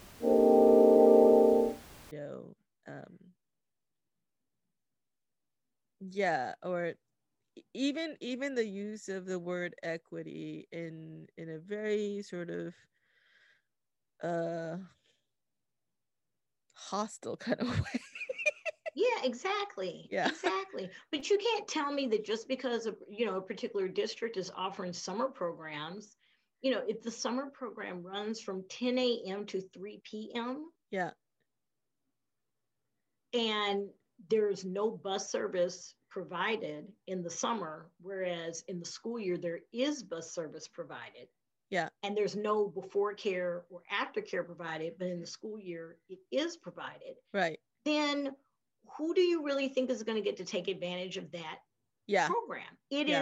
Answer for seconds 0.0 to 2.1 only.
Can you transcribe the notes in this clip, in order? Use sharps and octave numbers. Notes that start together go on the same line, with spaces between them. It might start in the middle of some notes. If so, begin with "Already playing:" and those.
A#3 C4 D4 D#4 G4 A4